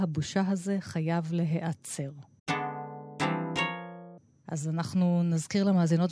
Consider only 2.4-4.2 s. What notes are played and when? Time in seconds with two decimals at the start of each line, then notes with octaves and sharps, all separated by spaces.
2.48 D3 G#3 B3 D4 A4
3.20 E3 F3 G3 C4 D4 E4
3.56 F3 A#4 C#5